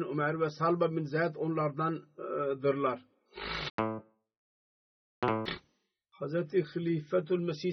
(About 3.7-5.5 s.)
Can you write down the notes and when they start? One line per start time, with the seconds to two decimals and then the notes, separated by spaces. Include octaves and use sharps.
3.78 A2
5.23 B2
5.28 A2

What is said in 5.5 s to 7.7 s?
Hazreti Halifetul Mesih